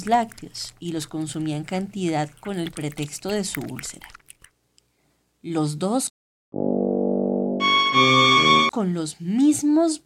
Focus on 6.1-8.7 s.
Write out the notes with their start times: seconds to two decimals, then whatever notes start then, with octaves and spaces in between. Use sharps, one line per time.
6.54 G1
7.62 C#6
7.94 C3 C#6 D6
8.37 D#2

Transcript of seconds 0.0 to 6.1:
lácteos y los consumía en cantidad con el pretexto de su úlcera. Los dos